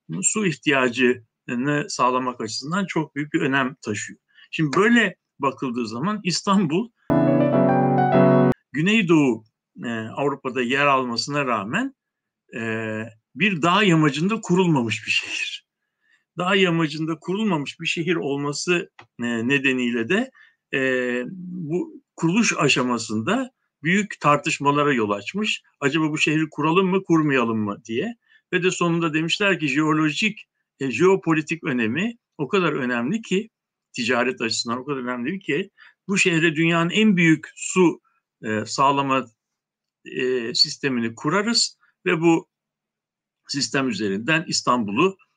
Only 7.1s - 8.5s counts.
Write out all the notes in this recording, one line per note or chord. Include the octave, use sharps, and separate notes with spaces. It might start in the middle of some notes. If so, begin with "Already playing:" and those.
Already playing: C#3 E3 B3 D4 E5
C#5
D5
C#3 F#3 B3 E5
G5
G5
F#5
C#3 F#3 B3 E5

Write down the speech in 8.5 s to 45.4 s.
Güneydoğu e, Avrupa'da yer almasına rağmen e, bir dağ yamacında kurulmamış bir şehir. Dağ yamacında kurulmamış bir şehir olması e, nedeniyle de e, bu kuruluş aşamasında büyük tartışmalara yol açmış. Acaba bu şehri kuralım mı kurmayalım mı diye. Ve de sonunda demişler ki jeolojik, e, jeopolitik önemi o kadar önemli ki ticaret açısından o kadar önemli ki bu şehre dünyanın en büyük su e, sağlama e, sistemini kurarız ve bu sistem üzerinden İstanbul'u